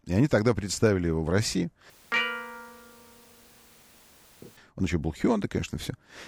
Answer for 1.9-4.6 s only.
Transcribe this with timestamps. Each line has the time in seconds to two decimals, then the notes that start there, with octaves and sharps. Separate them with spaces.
2.12 A#3 A#4 B4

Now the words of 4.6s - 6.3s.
Он еще был Hyundai, конечно, все.